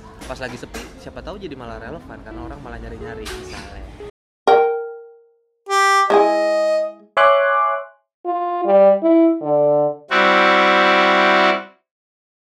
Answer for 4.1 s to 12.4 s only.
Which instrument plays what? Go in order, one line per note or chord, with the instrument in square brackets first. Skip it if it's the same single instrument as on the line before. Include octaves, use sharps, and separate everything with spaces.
[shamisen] A#4 G5
[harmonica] G4
[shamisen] G#3 E4 G#4 [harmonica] D#5
[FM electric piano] C#5 E5 G#5 C6 D6 F#6
[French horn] F4
G3
E4
D3
[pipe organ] G3 C4 E4 F#4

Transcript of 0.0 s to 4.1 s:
pas lagi sepi siapa tahu jadi malah relevan karena orang malah nyari-nyari misalnya